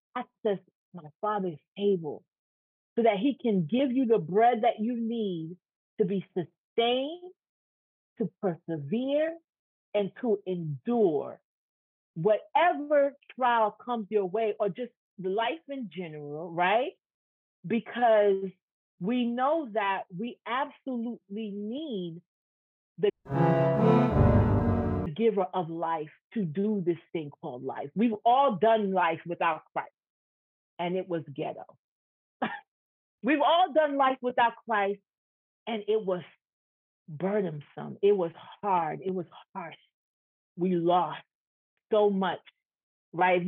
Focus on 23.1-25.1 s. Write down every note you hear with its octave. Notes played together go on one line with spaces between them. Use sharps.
C#3 E3 F3
C#3 F3 A3 B3
G1 D#2 G#2 B2 D3
F#2 D3 A#3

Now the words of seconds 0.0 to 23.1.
access to my father's table so that he can give you the bread that you need to be sustained, to persevere, and to endure whatever trial comes your way or just life in general, right? Because we know that we absolutely need the